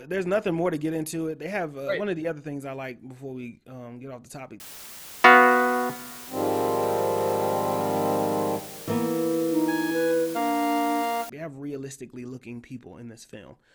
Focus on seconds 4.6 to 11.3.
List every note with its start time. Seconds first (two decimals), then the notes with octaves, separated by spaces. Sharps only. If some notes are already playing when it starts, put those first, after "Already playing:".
5.24 B3 F#4 F5
6.30 G#2 D#3 F3 G3 C4
8.88 E3 A#3 B3
9.52 D#4
9.68 G#5
9.93 B4
10.35 A#3 D4 F5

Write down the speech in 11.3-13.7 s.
They have realistically looking people in this film.